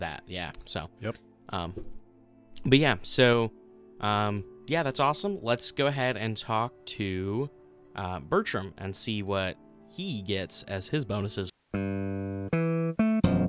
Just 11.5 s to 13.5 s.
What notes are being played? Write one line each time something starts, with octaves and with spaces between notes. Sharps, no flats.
G2
E3
A3
E1 F#2 F3